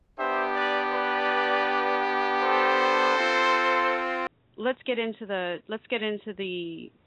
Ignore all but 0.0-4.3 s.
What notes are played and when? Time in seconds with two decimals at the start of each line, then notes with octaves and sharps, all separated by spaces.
0.19 B3 D4 G4 C5 E5
0.56 B4 D5
0.94 B4 D5
2.43 A4 C5
3.17 C4 F4